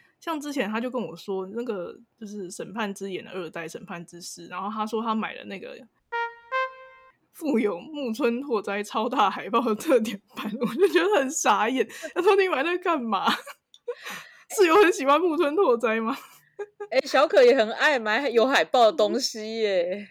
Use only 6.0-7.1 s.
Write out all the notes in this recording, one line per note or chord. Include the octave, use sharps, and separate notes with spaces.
A#4
C5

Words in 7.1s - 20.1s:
富有木村拓哉超大海报的特点版，我就觉得很傻眼。他说你买那个干嘛？是有很喜欢木村拓哉吗？哎、小可也很爱买有海报的东西耶。